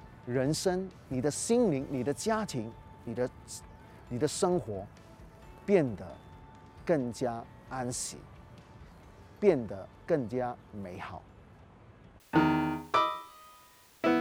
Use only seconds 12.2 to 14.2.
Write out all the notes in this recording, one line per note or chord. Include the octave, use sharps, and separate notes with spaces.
E2 D#3
D#5 B5 D6 E6
B3 E4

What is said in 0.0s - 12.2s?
人生、你的心灵、你的家庭、你的你的生活变得更加安息，变得更加美好。